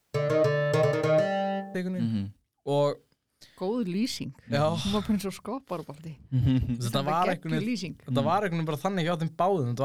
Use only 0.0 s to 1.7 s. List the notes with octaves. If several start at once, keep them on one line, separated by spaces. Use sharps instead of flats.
D3
D#3
D3
D#3
D3
D#3
D#3
G3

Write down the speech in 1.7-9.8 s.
einhvern veginn. Mhm. og Góð lýsing. Hún var bara eins og skopparbaldi þetta var lýsing. þetta var einhvern veginn bara þannig hjá þeim báðum. Þetta